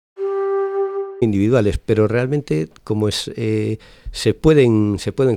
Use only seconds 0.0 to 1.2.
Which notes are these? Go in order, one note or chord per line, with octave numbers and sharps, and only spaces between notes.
G4